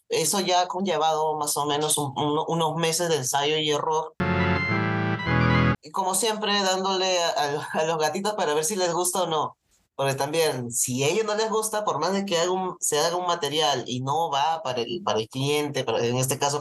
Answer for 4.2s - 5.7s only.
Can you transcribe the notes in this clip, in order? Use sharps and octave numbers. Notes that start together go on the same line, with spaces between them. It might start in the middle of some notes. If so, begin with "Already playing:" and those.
Already playing: F#2 C#3 F3 A3
B5
C6
A2 E3 G3
B5
E2 B2 G#3 C#4 C6
D6
B5
C6